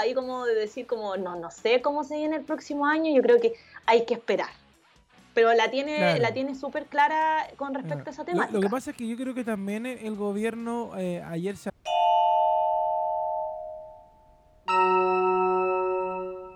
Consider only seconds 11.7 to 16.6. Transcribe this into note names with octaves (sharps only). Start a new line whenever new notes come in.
D#5 F5 F#5 A5
F#3 A#5 E6 E7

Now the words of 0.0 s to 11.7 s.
ahí como de decir como, no, no sé cómo se viene el próximo año, yo creo que hay que esperar. Pero la tiene la tiene súper clara con respecto a esa temática. Lo, que pasa es que yo creo que también el gobierno, eh, ayer se